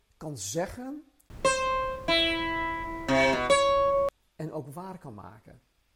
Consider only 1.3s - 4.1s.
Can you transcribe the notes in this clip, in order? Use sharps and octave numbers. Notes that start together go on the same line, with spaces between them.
C5
E4
C3
B2
C#5